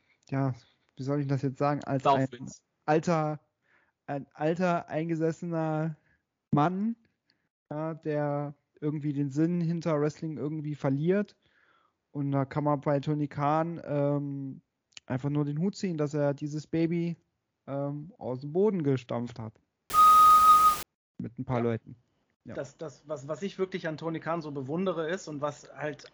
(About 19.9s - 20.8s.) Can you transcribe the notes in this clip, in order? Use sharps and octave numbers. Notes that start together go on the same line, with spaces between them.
D#6